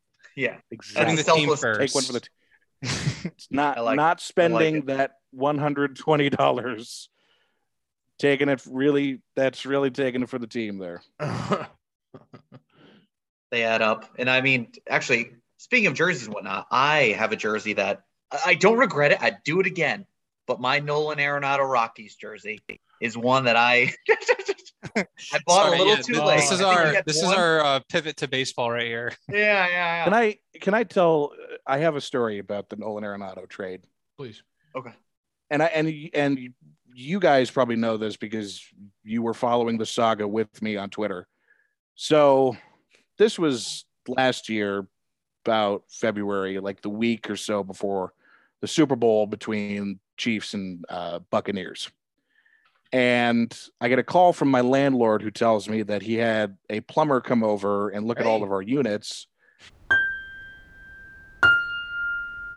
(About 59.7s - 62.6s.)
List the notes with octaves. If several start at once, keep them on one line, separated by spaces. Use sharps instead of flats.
G6
F6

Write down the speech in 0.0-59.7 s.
Yeah. putting Exactly. the team first. Take one for the. T- it's not like not spending it. that one hundred twenty dollars. Taking it really. That's really taking it for the team there. they add up. And I mean, actually, speaking of jerseys and whatnot, I have a jersey that I I don't regret it. I'd do it again. But my Nolan Arenado Rockies jersey is one that I I bought Sorry, a little yeah, too th- late. This is I think we our had this is our uh, pivot to baseball right here. yeah, yeah, yeah. Can I can I tell? I have a story about the Nolan Arenado trade. Please. Okay and I and and you guys probably know this because you were following the saga with me on Twitter. So this was last year, about February, like the week or so before the Super Bowl between Chiefs and uh, Buccaneers. And I get a call from my landlord who tells me that he had a plumber come over and look at all of our units.